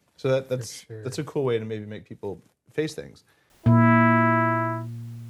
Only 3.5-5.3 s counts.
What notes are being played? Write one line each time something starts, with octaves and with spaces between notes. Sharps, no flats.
A#2 E4